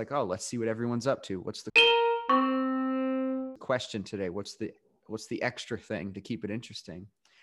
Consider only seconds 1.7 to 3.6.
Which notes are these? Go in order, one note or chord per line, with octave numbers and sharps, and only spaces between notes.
A#4 D#7 E7 G7
C4 C#6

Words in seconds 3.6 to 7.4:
question today what's the what's the extra thing to keep it interesting